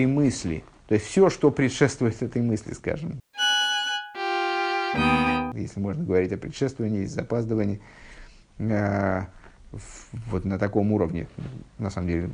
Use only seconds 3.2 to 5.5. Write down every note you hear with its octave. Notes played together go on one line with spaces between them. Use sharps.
G#5 F#6
F4 G4
D#2 B3 G5 D#6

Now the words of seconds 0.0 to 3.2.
мысли. То есть все, что предшествует этой мысли, скажем,